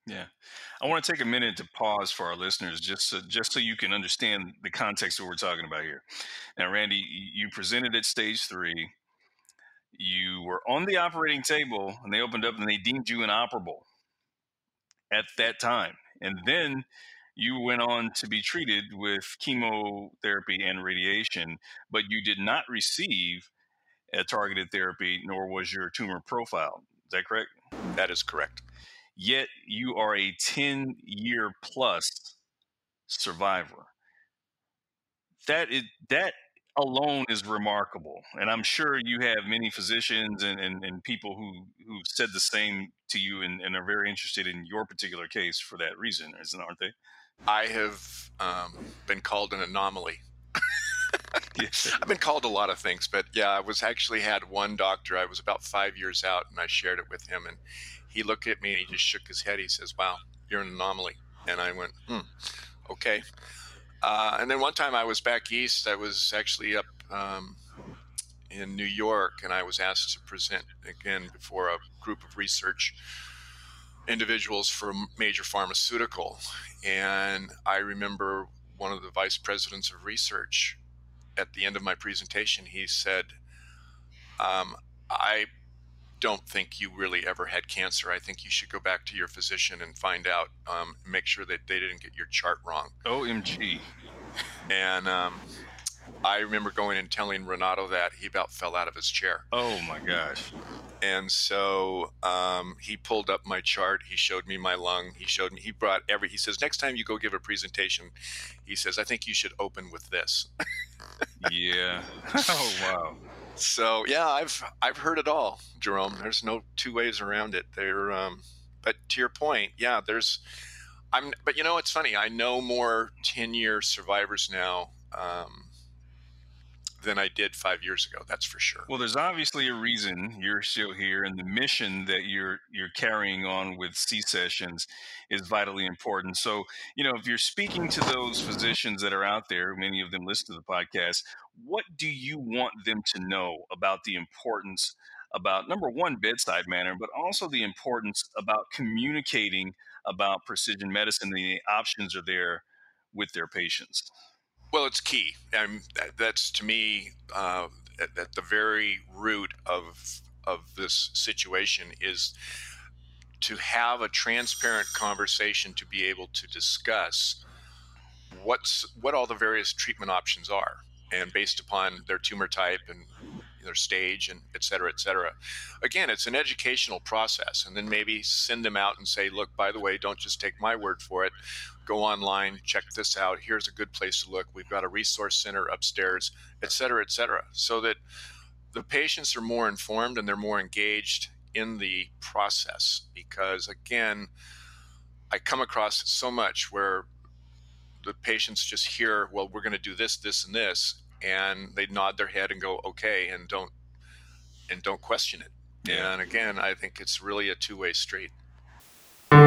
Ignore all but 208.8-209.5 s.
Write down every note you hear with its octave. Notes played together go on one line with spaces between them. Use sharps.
D3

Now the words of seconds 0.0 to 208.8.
Yeah. I want to take a minute to pause for our listeners just so, just so you can understand the context of what we're talking about here. Now randy you presented at stage three. You were on the operating table and they opened up and they deemed you inoperable at that time. And then you went on to be treated with chemotherapy and radiation, but you did not receive a targeted therapy, nor was your tumor profile. Is that correct? That is correct. Yet you are a 10 year plus survivor. That is that alone is remarkable. And I'm sure you have many physicians and, and, and people who, who've said the same to you and, and, are very interested in your particular case for that reason, isn't aren't they? I have um, been called an anomaly. I've been called a lot of things, but yeah, I was actually had one doctor. I was about five years out, and I shared it with him, and he looked at me and he just shook his head. He says, "Wow, you're an anomaly," and I went, "Hmm, okay. Uh, and then one time I was back east. I was actually up um, in New York, and I was asked to present again before a group of research individuals for a major pharmaceutical. And I remember one of the vice presidents of research at the end of my presentation, he said, um, I don't think you really ever had cancer. I think you should go back to your physician and find out, um, make sure that they didn't get your chart wrong. OMG. And um, I remember going and telling Renato that he about fell out of his chair. Oh my gosh. And so um, he pulled up my chart. He showed me my lung. He showed me, he brought every, he says, next time you go give a presentation, he says, I think you should open with this. yeah. Oh, wow. So yeah, I've, I've heard it all, Jerome. There's no two ways around it. There, um, but to your point, yeah, there's, I'm, but you know, it's funny. I know more 10 year survivors now. Um, than I did five years ago. That's for sure. Well, there's obviously a reason you're still here, and the mission that you're you're carrying on with C sessions is vitally important. So, you know, if you're speaking to those physicians that are out there, many of them listen to the podcast. What do you want them to know about the importance? About number one, bedside manner, but also the importance about communicating about precision medicine. The options are there with their patients. Well, it's key. that's to me uh, at, at, the very root of of this situation is to have a transparent conversation to be able to discuss what's what all the various treatment options are, and based upon their tumor type and their stage and et cetera, et cetera. Again, it's an educational process, and then maybe send them out and say, look, by the way, don't just take my word for it go online, check this out. Here's a good place to look. We've got a resource center upstairs, et cetera, et cetera, so that the patients are more informed and they're more engaged in the process. Because again, I come across so much where the patients just hear, well, we're going to do this, this, and this, and they nod their head and go, okay, and don't and don't question it. Yeah. And again, I think it's really a two way street.